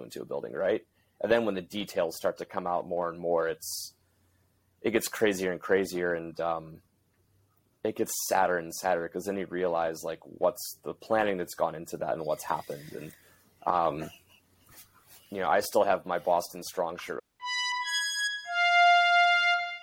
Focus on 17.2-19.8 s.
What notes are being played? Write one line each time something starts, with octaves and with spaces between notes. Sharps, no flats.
B5
G#6
F5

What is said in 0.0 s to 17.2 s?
into a building, right? And then when the details start to come out more and more, it's, it gets crazier and crazier. And, um, it gets sadder and sadder because then you realize like what's the planning that's gone into that and what's happened and um, you know i still have my boston strong shirt